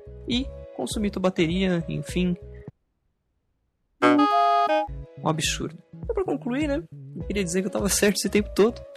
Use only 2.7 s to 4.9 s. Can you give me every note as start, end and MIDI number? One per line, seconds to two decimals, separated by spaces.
4.02 4.14 47
4.02 4.24 62
4.19 4.65 68
4.31 4.66 77
4.68 4.79 63
4.68 4.83 80